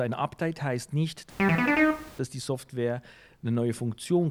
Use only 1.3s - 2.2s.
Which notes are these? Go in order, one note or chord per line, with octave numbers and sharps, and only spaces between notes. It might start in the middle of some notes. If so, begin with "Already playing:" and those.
G3
E3
B3
D4
D#4